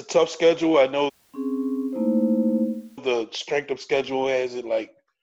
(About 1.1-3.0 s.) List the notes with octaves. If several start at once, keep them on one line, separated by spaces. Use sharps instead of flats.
C4 C#4 G#4
A3 A#3 D#4 E4 C5